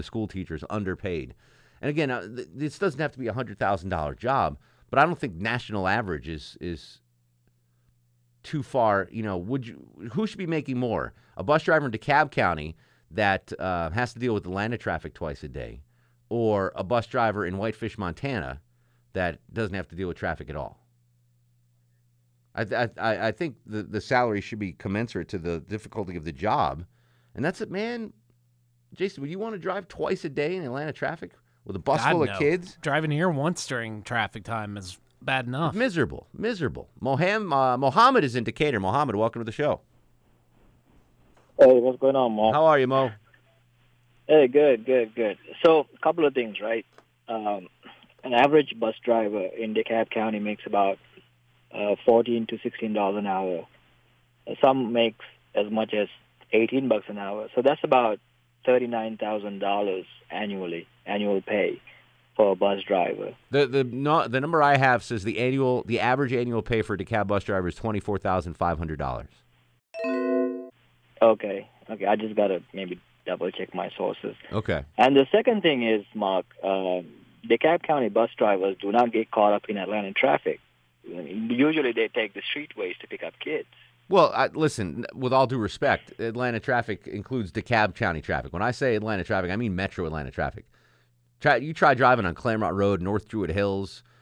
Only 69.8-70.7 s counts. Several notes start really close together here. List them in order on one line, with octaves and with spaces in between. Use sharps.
E5 A#4 C4 F#4 B4